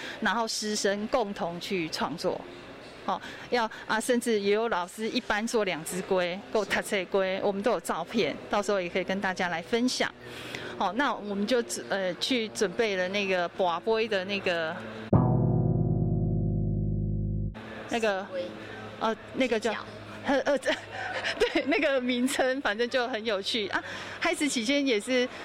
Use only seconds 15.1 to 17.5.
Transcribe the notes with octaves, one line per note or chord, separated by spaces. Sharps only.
G#1 B2 E3 F3